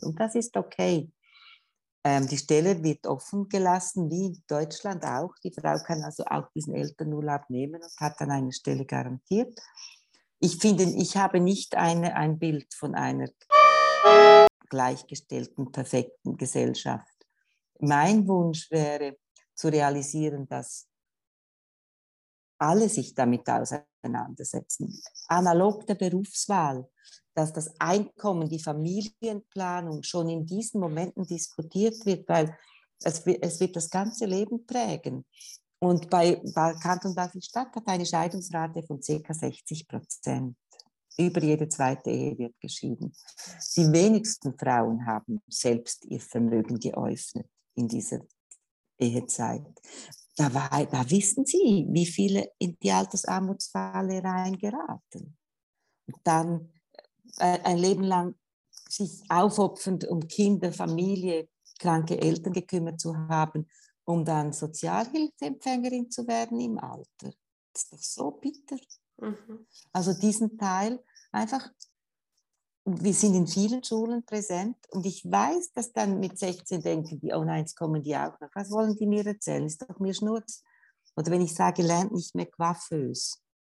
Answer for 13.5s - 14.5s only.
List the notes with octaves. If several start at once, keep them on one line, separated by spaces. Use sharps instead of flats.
D#5 D6
G#4 D#5 E5